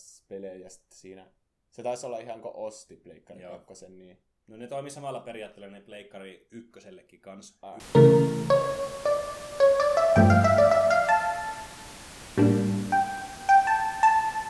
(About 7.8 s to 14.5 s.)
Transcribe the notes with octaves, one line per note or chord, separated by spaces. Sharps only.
C#3 E3 A3 A#4
C#5
D5
C#5
D5
E5
G2 F3 A3 G5
F5
E5
D5
E5
F5
A5
A2 G3 A#3 D4
G5
G5
A5
A5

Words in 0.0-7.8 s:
pelejä sitten siinä. Se taisi olla ihan kuin osti Pleikkari Joo. 2, niin No ne toimi samalla periaatteella ne pleikkari ykkösellekin kans Ah.